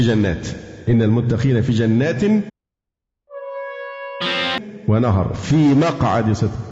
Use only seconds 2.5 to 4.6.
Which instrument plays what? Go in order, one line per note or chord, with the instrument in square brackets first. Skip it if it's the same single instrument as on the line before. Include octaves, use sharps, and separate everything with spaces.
[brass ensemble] B4 C#5
[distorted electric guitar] F3 C4